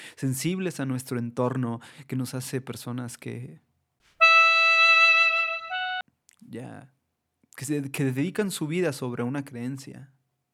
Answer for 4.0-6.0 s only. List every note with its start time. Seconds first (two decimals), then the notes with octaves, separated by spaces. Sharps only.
4.20 E5
5.70 F#5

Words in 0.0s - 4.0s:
sensibles a nuestro entorno, que nos hace personas que